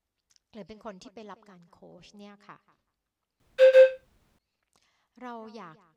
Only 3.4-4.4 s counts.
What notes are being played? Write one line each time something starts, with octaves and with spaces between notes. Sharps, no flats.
C5
C5